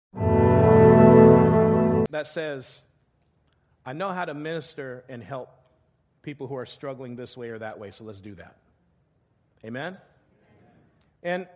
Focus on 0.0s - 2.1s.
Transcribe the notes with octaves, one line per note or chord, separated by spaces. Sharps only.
E2 G2 B2 A3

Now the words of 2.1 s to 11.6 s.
that says, I know how to minister and help people who are struggling this way or that way, so let's do that. Amen? And